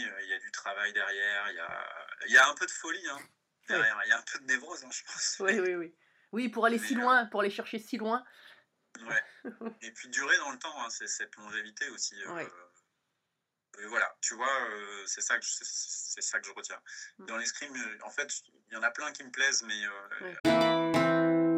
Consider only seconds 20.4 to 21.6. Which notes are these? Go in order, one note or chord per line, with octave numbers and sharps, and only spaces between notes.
E3 A#3 C4 E4
B5 D6
E3 C4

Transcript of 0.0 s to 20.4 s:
euh, Il y a du travail derrière. Il y a, il y a un peu de folie hein, derrière. Il y a un peu de névrose, hein, je pense. Oui, oui, oui. Oui, pour aller si Mais, euh, loin, pour aller chercher si loin. Ouais. Et puis durer dans le temps, hein, c'est cette longévité aussi. euh. Et voilà, tu vois, euh, c'est ça que je, c'est- ça que je retiens. Mm. Dans l'escrime, euh, en fait, il y en a plein qui me plaisent, mais euh,